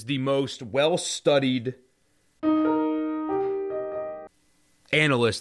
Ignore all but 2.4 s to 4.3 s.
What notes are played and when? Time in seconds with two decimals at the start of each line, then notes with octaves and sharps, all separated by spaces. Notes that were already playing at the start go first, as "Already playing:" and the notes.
2.43 D#4
2.65 A#4
3.29 G4
3.70 D#5
3.92 D#5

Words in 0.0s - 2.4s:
the most well studied